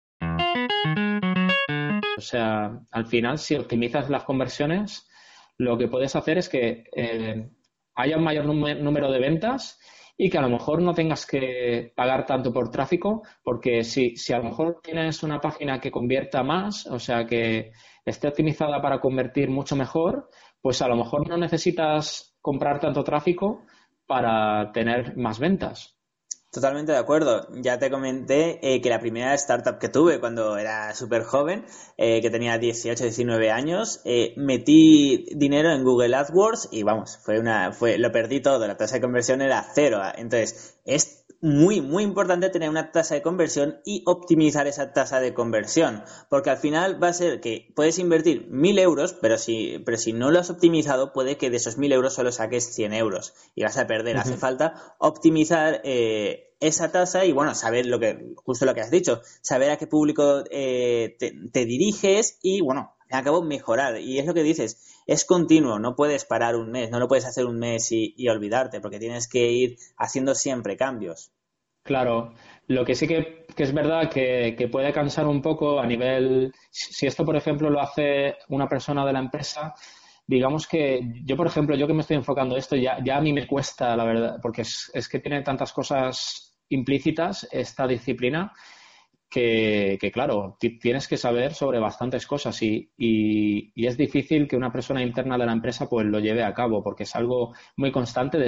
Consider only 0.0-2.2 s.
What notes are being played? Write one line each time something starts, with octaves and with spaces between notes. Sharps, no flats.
E2
F4
B3
G#4
D#3
G#3
F#3
F#3
C#5
D3
G#3
G#4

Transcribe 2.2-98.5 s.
O sea, al final, si optimizas las conversiones, lo que puedes hacer es que eh, haya un mayor número de ventas y que a lo mejor no tengas que pagar tanto por tráfico, porque si, si a lo mejor tienes una página que convierta más, o sea, que esté optimizada para convertir mucho mejor, pues a lo mejor no necesitas comprar tanto tráfico para tener más ventas. Totalmente de acuerdo. Ya te comenté eh, que la primera startup que tuve cuando era súper joven, eh, que tenía 18, 19 años, eh, metí dinero en Google AdWords y vamos, fue una, fue, lo perdí todo. La tasa de conversión era cero. Entonces, es muy, muy importante tener una tasa de conversión y optimizar esa tasa de conversión. Porque al final va a ser que puedes invertir mil euros, pero si, pero si no lo has optimizado, puede que de esos mil euros solo saques 100 euros y vas a perder. Hace falta optimizar eh, esa tasa y bueno, saber lo que, justo lo que has dicho, saber a qué público eh, te, diriges y bueno, al cabo mejorar. Y es lo que dices, es continuo, no puedes parar un mes, no lo puedes hacer un mes y, olvidarte, porque tienes que ir haciendo siempre cambios. Claro, lo que sí que, es verdad que, que, puede cansar un poco a nivel, si esto por ejemplo lo hace una persona de la empresa, digamos que yo, por ejemplo, yo que me estoy enfocando esto, ya, ya a mí me cuesta, la verdad, porque es, es que tiene tantas cosas implícitas esta disciplina que, claro, tienes que saber sobre bastantes cosas y, y, es difícil que una persona interna de la empresa pues lo lleve a cabo porque es algo muy constante de